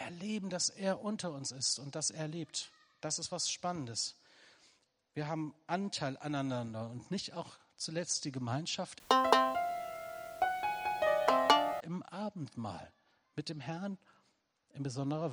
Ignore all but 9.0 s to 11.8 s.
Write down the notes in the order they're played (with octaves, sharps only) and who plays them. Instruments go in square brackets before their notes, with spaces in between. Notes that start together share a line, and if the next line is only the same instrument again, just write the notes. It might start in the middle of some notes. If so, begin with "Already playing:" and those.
[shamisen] C4
[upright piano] E5
[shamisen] C4
[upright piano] F5
F#5
G#5
G#5
D#5
D5
[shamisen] C4 [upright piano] E5
[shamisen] D4 [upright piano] F5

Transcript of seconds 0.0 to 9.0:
erleben, dass er unter uns ist und dass er lebt. Das ist was Spannendes. Wir haben Anteil aneinander und nicht auch zuletzt die Gemeinschaft